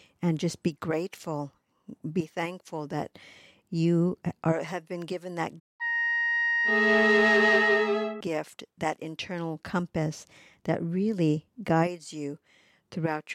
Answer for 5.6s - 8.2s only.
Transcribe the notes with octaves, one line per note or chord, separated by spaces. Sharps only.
A#5
A3 G#4 E5